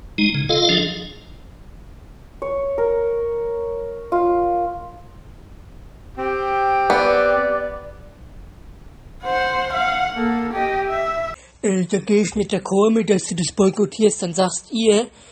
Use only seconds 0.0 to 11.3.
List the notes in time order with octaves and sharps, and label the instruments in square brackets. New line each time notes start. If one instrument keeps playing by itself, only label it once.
[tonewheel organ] G#3 D#4
C#3
F4 A4 D#5 F5
F3 D4 G#4 D#5
[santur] C#5
A#4
F4
[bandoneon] C4 [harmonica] G4
[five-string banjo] B3 [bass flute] D5
[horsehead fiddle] C5 F#5
F5 F#5
A#3 A4
G4 D#5
E5